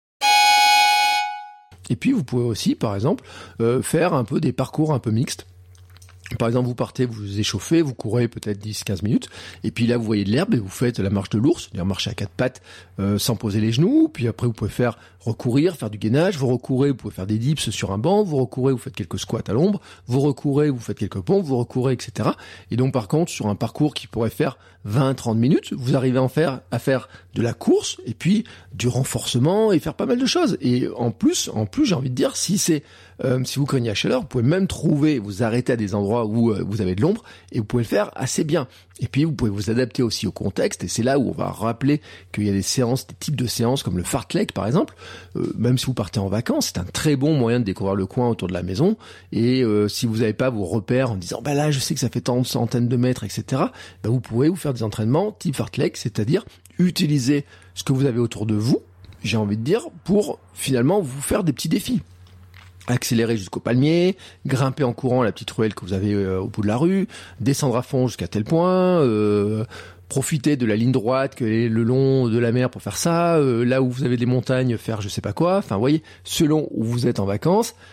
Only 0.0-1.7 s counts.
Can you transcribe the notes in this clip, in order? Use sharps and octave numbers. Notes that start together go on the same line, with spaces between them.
F#5 G#5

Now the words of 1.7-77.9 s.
Et puis vous pouvez aussi par exemple euh, faire un peu des parcours un peu mixtes. Par exemple, vous partez, vous échauffez, vous courez peut-être 10-15 minutes, et puis là vous voyez de l'herbe et vous faites la marche de l'ours, c'est-à-dire marcher à quatre pattes euh, sans poser les genoux, puis après vous pouvez faire recourir, faire du gainage, vous recourez, vous pouvez faire des dips sur un banc, vous recourez, vous faites quelques squats à l'ombre, vous recourez, vous faites quelques pompes, vous recourez, etc. Et donc par contre, sur un parcours qui pourrait faire 20-30 minutes, vous arrivez à en faire, à faire de la course, et puis du renforcement, et faire pas mal de choses. Et en plus, en plus, j'ai envie de dire, si c'est euh, si vous craignez la chaleur, vous pouvez même trouver, vous arrêter à des endroits où euh, vous avez de l'ombre et vous pouvez le faire assez bien. Et puis vous pouvez vous adapter aussi au contexte et c'est là où on va rappeler qu'il y a des séances, des types de séances comme le fartlek par exemple. Euh, même si vous partez en vacances, c'est un très bon moyen de découvrir le coin autour de la maison. Et si vous n'avez pas vos repères en disant bah là je sais que ça fait tant de centaines de mètres, etc. Bah, vous pouvez vous faire des entraînements type fartlek, c'est-à-dire utiliser ce que vous avez autour de vous, j'ai envie de dire, pour finalement vous faire des petits défis accélérer jusqu'au palmier, grimper en courant la petite ruelle que vous avez euh, au bout de la rue, descendre à fond jusqu'à tel point, euh, profiter de la ligne droite que le long de la mer pour faire ça, euh, là où vous avez des montagnes faire je sais pas quoi, enfin voyez, selon où vous êtes en vacances,